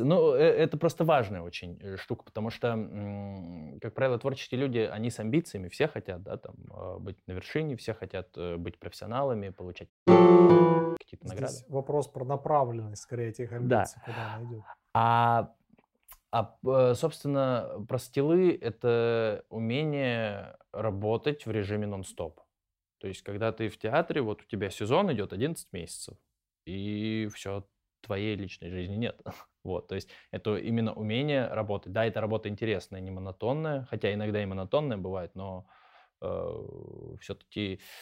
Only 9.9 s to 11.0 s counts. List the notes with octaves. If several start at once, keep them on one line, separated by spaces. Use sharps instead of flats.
F3 F#3 G4 A4
E3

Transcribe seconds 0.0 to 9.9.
Ну, э, это просто важная очень э, штука, потому что, как правило, творческие люди, они с амбициями, все хотят да, там, э, быть на вершине, все хотят быть профессионалами, получать